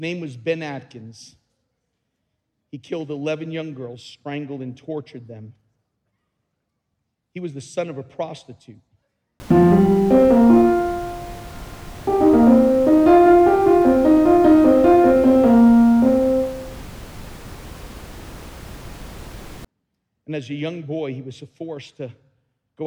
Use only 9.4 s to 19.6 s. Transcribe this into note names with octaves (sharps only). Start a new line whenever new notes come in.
F3
G3
C4
A#3
F4
G4
D#4
A#3
C4
D#4
F4
F4
G4
F4
C4
D#4
F4
D#4
C4
F4
C4
C4
A#3
C4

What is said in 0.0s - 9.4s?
name was Ben Atkins. He killed 11 young girls, strangled and tortured them. He was the son of a prostitute.